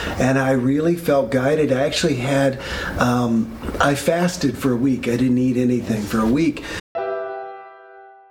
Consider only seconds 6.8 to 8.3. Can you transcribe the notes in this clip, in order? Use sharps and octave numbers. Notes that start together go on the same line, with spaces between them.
G4 B4 E5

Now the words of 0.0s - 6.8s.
and I really felt guided. I actually had, um, I fasted for a week. I didn't eat anything for a week.